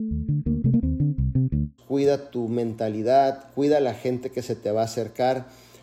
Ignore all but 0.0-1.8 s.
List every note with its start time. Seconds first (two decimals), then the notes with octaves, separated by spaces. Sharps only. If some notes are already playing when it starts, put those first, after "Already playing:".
Already playing: A3
0.11 D#2
0.29 D3
0.46 D2 A#3
0.64 C3 A3
0.74 A#3
0.83 D#2 C4
1.00 D3
1.18 C2
1.35 C3
1.52 D2